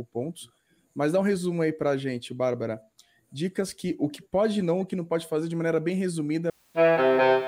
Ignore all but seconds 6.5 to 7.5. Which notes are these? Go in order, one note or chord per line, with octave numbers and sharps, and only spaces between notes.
E3
C3
C3